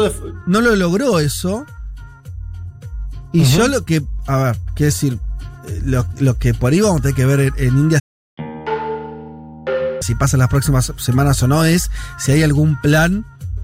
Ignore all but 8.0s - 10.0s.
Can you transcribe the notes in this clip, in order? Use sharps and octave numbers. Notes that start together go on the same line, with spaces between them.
D#2
A4 A5
G4 C5